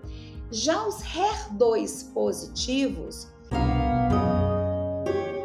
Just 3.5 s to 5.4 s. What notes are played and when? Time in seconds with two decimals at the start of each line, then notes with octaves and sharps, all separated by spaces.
3.51 C2 B2 A#3 B3 D4 F5
3.91 B1
4.10 F#2 C#3 D#5
5.06 G4 C#5